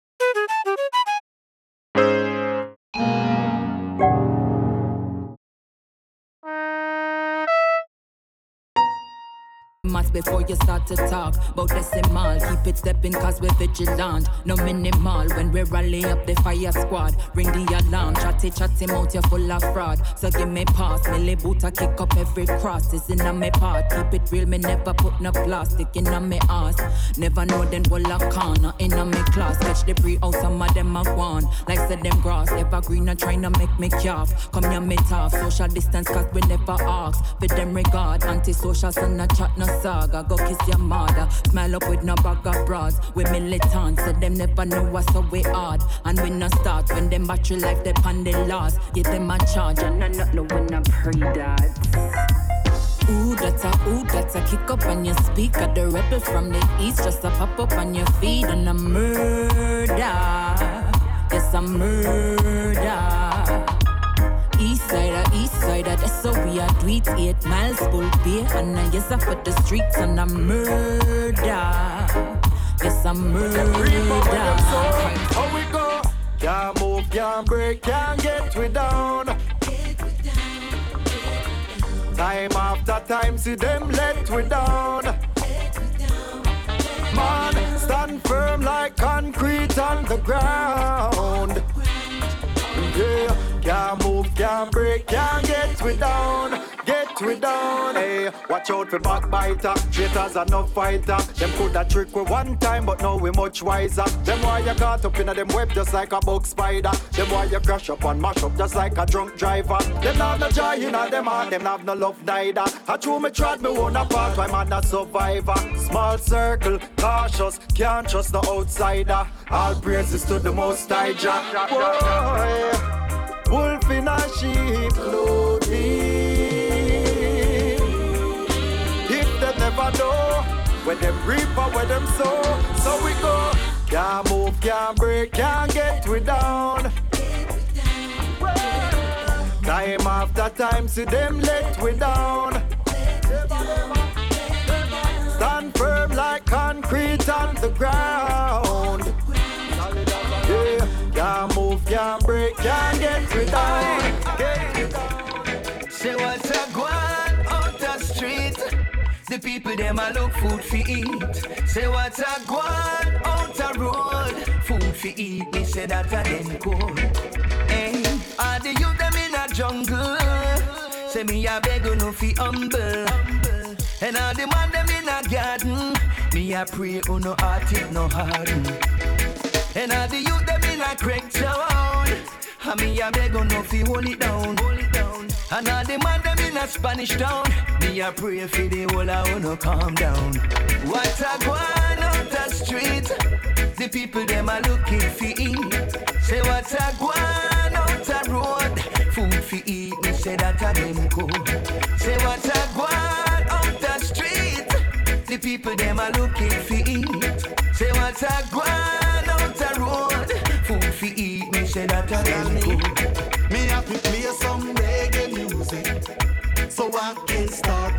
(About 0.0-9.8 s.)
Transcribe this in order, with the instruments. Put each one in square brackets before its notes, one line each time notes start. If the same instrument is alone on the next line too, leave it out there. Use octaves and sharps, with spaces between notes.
[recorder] B4
G#4
A5
G4
C#5
B5
G#5
[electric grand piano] G#2 C#4 G#4 C5 E6
[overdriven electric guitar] F#2 G#5 [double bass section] B2 G#3 A#3
[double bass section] D#2 A#2 C#3 [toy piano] G4 D5 F#5
[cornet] D#4
E5
[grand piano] A#5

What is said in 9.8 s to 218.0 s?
maths before you start to talk. About decimal, keep it stepping cause we're vigilant. No minimal, when we rally up the fire squad. Ring the alarm, chatty chatty mouth, you're full of fraud. So give me pass, me boot, I kick up every cross. It's in me part, keep it real, me never put no plastic in me ass. Never know them will a corner in a me class. Catch the pre out, some of them have gone. Like said them grass, evergreen and trying to make me calf. Come here, me tough. Social distance, cause we never ask. For them regard, anti-social, son a chat no saga. Go kiss your mother. Smile up with no bag of bras. We militant, so them never know what's so we hard. And we not start when them battery life depend the loss. Give them a charge and I not know when I pray that. That's a ooh, that's a kick up on your speaker. The rebel from the east just a pop up on your feet and a murder. Yes, a murder. East side, uh, east side, uh, that's so we are it. Eight miles full beer and I yes for the streets and a murder. Yes, a murder. How we go? Can't move, can't break, can't get we down. Time after time, see them let we down. Man, stand firm like concrete on the ground. Yeah. Can't move, can't break, can't get we down. Get we down. Hey, watch out for backbiter. Traitors are no fighter. Them coulda trick we one time, but now we much wiser. Them why you caught up in them web just like a bug spider. Them why you crash up and mash up just like a drunk driver. Them have no joy in them heart, them have no love neither. I true me trod me own apart, why man a survivor. Small circle, cautious, can't trust no outsider. All praises to the most high Jah. Wolf in a sheep clothing. Never know where them reap or where them sow, so we go. Can't move, can't break, can't get we down. Time after time, see them let we down. Stand firm like concrete on the ground. Yeah. Can't move, can't break, can't get we down. Say what's a guan out the street. The people them a look food for eat. Say what's a guan out the road. Food for eat. Me say that a them cold. Hey, all the youth them in a jungle. Say me a beg no fi humble. And all the man them in a garden. Me a pray oh no heart it no harden. And all the youth them in a crack town. And me a beg on fi hold it down. And all the man them in a Spanish town. Me a pray for the whole of no calm down. What a on out the street. The people them a looking for eat. Say what a on out the road. Food for eat. Me say that a them cool. Say what a on out the street. The people them a looking for eat. Say what a go on out the road. Food for eat. Say that a them cool. Me have to play some reggae music so I can start